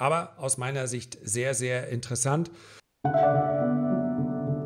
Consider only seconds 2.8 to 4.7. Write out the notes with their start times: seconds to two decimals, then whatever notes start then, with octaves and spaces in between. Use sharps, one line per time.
3.04 D3 F#5
3.14 E5
3.23 D5 F#5
3.33 D3
3.61 B3
3.90 F#3
4.18 D3
4.47 D3